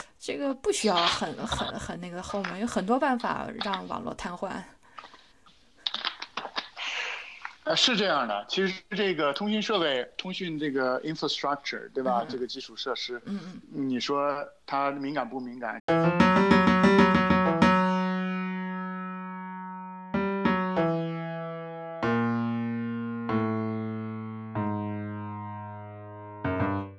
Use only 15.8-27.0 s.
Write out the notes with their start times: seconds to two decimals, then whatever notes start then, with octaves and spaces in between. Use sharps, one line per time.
15.88 E3
16.04 F3
16.20 F#3
16.36 G3
16.51 F#3
16.67 F#3
16.83 G3
16.98 F#3
17.14 F#3
17.30 F#3
17.46 E3
17.62 F#3
20.14 G3
20.45 F#3
20.76 E3
22.03 A#2
23.29 A2
24.55 G#2
26.44 F#2
26.60 G2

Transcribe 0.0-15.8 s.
这个不需要很很很那个后门，有很多办法让网络瘫痪。呃，是这样的。其实这个通讯设备、通讯这个 infrastructure，对吧？嗯这个基础设施，嗯嗯你说它敏感不敏感？